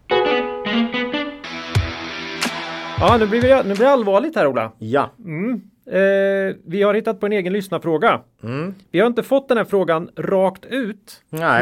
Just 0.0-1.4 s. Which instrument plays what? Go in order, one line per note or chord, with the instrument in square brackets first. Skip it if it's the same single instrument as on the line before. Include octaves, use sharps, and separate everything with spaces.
[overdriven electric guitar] F#4 [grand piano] G#4 B4
[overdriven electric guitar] D4
B3
G#3
A#3
B3
D4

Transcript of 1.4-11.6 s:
Ja, nu blir, vi, nu blir det allvarligt här Ola. Ja. Mm. Eh, vi har hittat på en egen lyssnarfråga. Mm. Vi har inte fått den här frågan rakt ut. Nej.